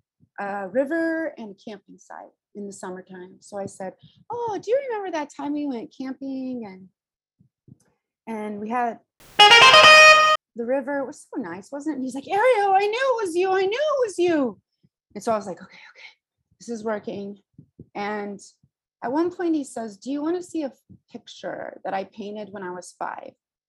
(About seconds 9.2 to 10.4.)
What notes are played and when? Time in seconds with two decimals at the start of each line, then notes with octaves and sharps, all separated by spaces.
9.40 G#4
9.51 A#4
9.62 C5
9.73 D#5
9.84 D#5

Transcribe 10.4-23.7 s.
the river? It was so nice, wasn't it?" And he's like, "Ariel, I knew it was you. I knew it was you." And so I was like, "Okay, okay, this is working." And at one point, he says, Do you want to see a picture that I painted when I was five?